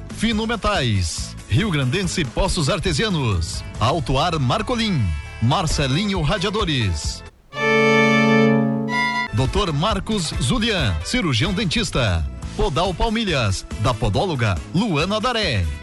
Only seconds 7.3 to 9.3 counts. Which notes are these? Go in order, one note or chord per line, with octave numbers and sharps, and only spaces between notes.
C#3 A3 A4 D5
F5 B5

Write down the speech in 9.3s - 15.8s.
Dr. Marcos Zulian, cirurgião dentista. Podal Palmilhas, da podóloga Luana Daré